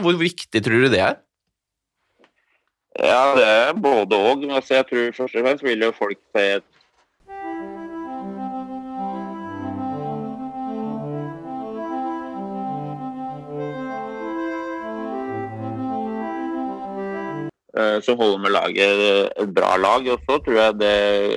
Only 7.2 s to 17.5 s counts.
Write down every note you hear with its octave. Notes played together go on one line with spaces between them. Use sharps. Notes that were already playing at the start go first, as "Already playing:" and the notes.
G4
E4
G3
E4
E4
C4
G3
C4
C4
C4
C4
G3
E4
E4
G2
C4
C4
D3
A3
C4
C4
C4
A3
D3
D3
E4
E3
C4
A3
E4
C4
E4
C4
G3
C4
D3
C4
C4
C4
D3
D3
C5
C4
A3
C5
E4
C5
E4
E4
A3
C4
G4
A2
A2
C4
C4
A3
G4
E4
C4
C4
G3
G3
G4
E4
D3